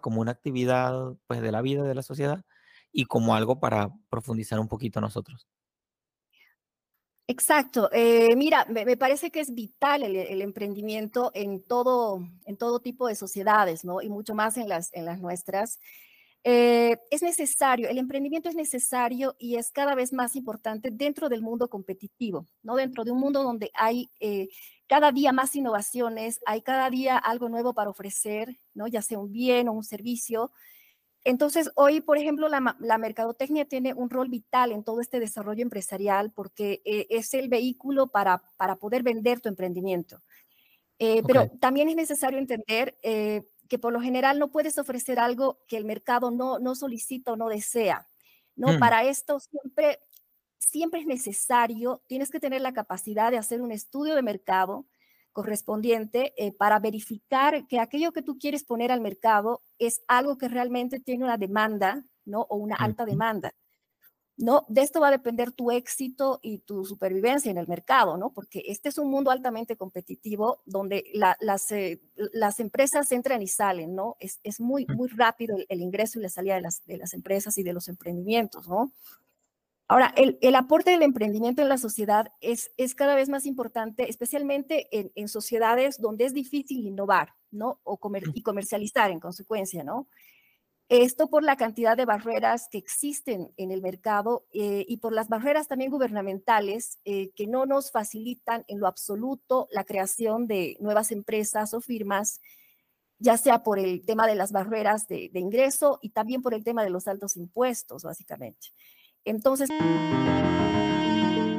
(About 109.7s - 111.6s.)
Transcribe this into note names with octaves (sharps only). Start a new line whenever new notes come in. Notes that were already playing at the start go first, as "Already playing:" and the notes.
Already playing: D#4
E3
E3
C3
F2
F3 D#4
C#2
C#2
F3
A2
F3
A3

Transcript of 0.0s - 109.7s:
como una actividad pues, de la vida de la sociedad y como algo para profundizar un poquito nosotros? Exacto. Eh, mira, me, parece que es vital el, el, emprendimiento en todo, en todo tipo de sociedades, ¿no? Y mucho más en las, en las nuestras. Eh, es necesario, el emprendimiento es necesario y es cada vez más importante dentro del mundo competitivo, ¿no? Dentro de un mundo donde hay eh, cada día más innovaciones, hay cada día algo nuevo para ofrecer, ¿no? Ya sea un bien o un servicio. Entonces, hoy, por ejemplo, la, la, mercadotecnia tiene un rol vital en todo este desarrollo empresarial porque eh, es el vehículo para, para poder vender tu emprendimiento. Eh, okay. Pero también es necesario entender eh, que por lo general no puedes ofrecer algo que el mercado no, no solicita o no desea. ¿no? Hmm. Para esto siempre, siempre es necesario, tienes que tener la capacidad de hacer un estudio de mercado, correspondiente eh, para verificar que aquello que tú quieres poner al mercado es algo que realmente tiene una demanda, ¿no? O una alta demanda. ¿No? De esto va a depender tu éxito y tu supervivencia en el mercado, ¿no? Porque este es un mundo altamente competitivo donde la, las, eh, las, empresas entran y salen, ¿no? Es, es muy, muy rápido el, el, ingreso y la salida de las, de las empresas y de los emprendimientos, ¿no? Ahora, el, el, aporte del emprendimiento en la sociedad es, es cada vez más importante, especialmente en, en, sociedades donde es difícil innovar, ¿no? O comer, y comercializar en consecuencia, ¿no? Esto por la cantidad de barreras que existen en el mercado eh, y por las barreras también gubernamentales eh, que no nos facilitan en lo absoluto la creación de nuevas empresas o firmas, ya sea por el tema de las barreras de, ingreso y también por el tema de los altos impuestos, básicamente. Entonces,